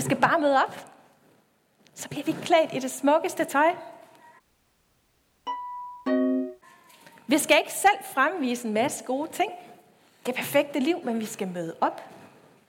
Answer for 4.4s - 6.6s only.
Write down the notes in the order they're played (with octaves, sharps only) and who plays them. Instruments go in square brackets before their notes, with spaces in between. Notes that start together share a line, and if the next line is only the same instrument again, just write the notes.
[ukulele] B5
[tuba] C4 [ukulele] F#4 D#5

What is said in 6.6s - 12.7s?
Vi skal ikke selv fremvise en masse gode ting. det perfekte liv, men vi skal møde op.